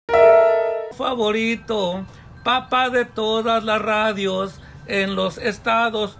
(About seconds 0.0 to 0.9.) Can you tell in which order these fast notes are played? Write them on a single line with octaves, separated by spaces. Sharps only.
A#4 E5 D#5 A4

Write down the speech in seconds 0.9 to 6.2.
favorito, papá de todas las radios en los Estados